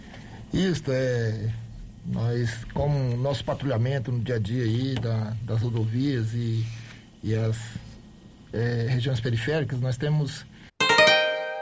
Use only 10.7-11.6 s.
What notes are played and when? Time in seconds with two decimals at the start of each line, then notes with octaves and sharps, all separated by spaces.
10.80 C5
10.89 A#4
10.98 D#5
11.07 G5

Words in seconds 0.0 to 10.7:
Isto é, nós, como nosso patrulhamento no dia a dia aí da, das rodovias e, e as é, regiões periféricas, nós temos